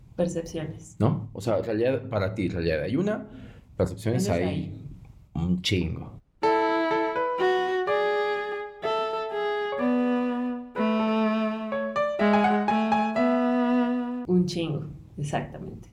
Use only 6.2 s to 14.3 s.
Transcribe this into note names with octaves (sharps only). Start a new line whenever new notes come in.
E4 A4
A4
B4
F#4
G#4 D5
A4 E5
G#4
C#5
B3 D5
A3 B4
A4
C#5
D5
G#3 E5
G#5
F#5
A3 G#5
G#5
B3 E5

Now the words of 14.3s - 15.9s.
Un chingo, exactamente.